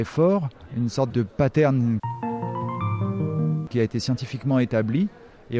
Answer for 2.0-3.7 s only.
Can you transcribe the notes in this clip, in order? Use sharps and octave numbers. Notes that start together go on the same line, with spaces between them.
A#2 A#5
A#3 A5
F3 A#5
B5
A#2
C6
G#2 D6
G3
D#3
A#3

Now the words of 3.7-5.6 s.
qui a été scientifiquement établi et